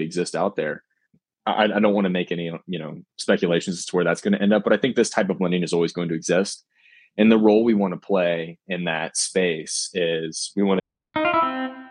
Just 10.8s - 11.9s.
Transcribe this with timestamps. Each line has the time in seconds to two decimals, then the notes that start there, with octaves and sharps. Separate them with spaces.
11.16 D#4
11.25 F4
11.34 E4
11.42 C4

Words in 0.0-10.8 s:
exist out there. I, I don't want to make any you know speculations as to where that's going to end up, but I think this type of lending is always going to exist. And the role we want to play in that space is we want